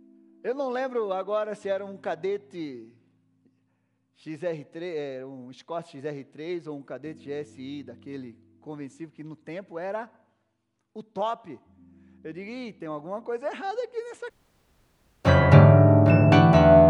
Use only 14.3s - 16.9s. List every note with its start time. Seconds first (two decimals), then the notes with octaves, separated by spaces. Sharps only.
15.25 F#1 F2 F#3 B5 G6 B6
15.51 G#2 D3 F#3 A3 D#4 G4
16.06 D#1 E3 E7
16.32 D4 E4 F#4 G4 B4 F#5
16.53 E2 E5 F#5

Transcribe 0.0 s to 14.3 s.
eu não lembro agora se era um cadete XR3, é, um Scott XR3 ou um cadete GSI, daquele convencível que no tempo era o top. Eu digo, Ih, tem alguma coisa errada aqui nessa